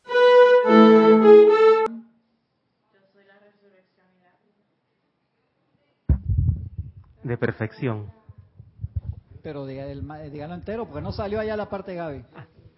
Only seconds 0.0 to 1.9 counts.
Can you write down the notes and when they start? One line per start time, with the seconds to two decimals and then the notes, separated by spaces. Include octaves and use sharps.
0.09 B4
0.66 E3 A3 E4 A4
1.22 G#4
1.50 A4